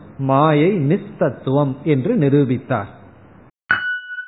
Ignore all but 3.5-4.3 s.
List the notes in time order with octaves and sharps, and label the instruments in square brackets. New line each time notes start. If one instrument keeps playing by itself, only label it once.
[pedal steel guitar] F#6